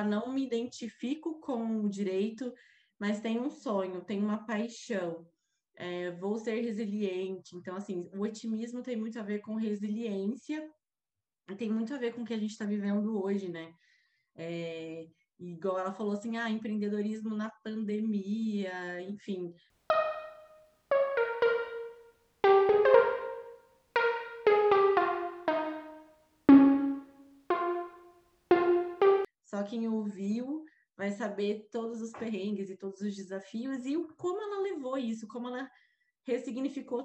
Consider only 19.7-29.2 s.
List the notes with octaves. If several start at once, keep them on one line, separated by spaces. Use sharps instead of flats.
D#5
C#5
A#4
A#4
G4
G#4
C5
A#4
A#4
G#4
G4
F4
D#4
C#4
F4
F4
G4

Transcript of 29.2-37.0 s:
só quem ouviu vai saber todos os perrengues e todos os desafios e como ela levou isso, como ela ressignificou